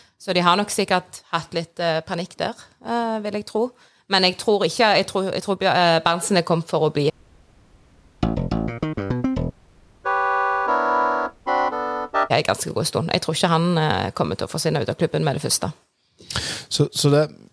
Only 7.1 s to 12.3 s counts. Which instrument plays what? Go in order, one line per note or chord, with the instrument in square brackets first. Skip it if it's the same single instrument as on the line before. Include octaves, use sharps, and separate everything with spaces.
[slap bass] A1
F1
A1
A#2
D#3
G2
B2
C4
E1
[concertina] G4 B4 C#5
B3 D4 E4 A#4 C#5
C4 D4 F#4 B5 C6
B3 D4 A4
D4 G4 A#4 D#5 E5 A5